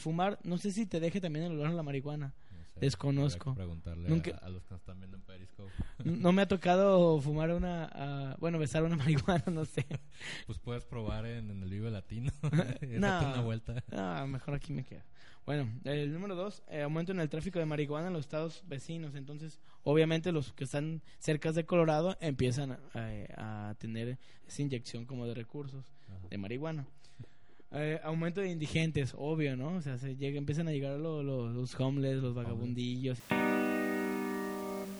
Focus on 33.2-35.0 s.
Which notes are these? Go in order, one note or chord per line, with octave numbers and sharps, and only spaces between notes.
G3 B3 D#4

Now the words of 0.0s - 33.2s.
fumar, no sé si te deje también el olor a la marihuana. Sé, Desconozco. preguntarle Nunca- a, a los que nos están viendo en Periscope. No me ha tocado fumar una, ah, bueno, besar una marihuana, no sé. Pues puedes probar en, en el Vive Latino. No. date una vuelta. Ah, mejor aquí me quedo. Bueno, el número dos, eh, aumento en el tráfico de marihuana en los estados vecinos. Entonces, obviamente los que están cerca de Colorado empiezan eh, a tener esa inyección como de recursos Ajá. de marihuana. Eh, aumento de indigentes, obvio, ¿no? O sea, se llega, empiezan a llegar lo- lo- los homeless, los vagabundillos